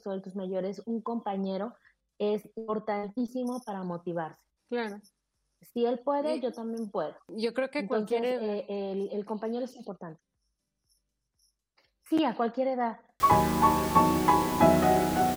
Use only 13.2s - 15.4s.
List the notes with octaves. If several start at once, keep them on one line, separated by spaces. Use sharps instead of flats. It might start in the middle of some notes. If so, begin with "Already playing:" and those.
C#6
D#2 D#3 F#3 G#5 B5
A5 C#6
E2 D#3 F#3 A5 C#6
G#5 B5
E2 D#3 F#3 E5 G#5
D#5 F#5
F#5